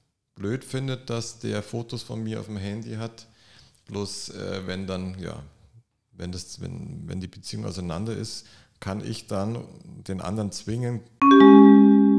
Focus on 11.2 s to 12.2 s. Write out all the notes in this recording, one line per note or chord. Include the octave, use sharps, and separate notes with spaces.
C#4
G4
G#3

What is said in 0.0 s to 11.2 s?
blöd findet, dass der Fotos von mir auf dem Handy hat, bloß äh, wenn dann, ja, wenn, das, wenn, wenn die Beziehung auseinander ist, kann ich dann den anderen zwingen,